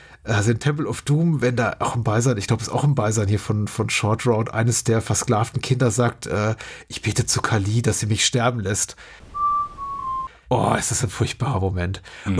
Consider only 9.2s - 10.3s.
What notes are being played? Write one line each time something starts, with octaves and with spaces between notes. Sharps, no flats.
D6
C#6
C6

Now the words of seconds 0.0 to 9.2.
also in Temple of Doom, wenn da auch ein Beisein, ich glaube, es ist auch ein Beisein hier von, von Short Round, eines der versklavten Kinder sagt, äh, ich bete zu Kali, dass sie mich sterben lässt.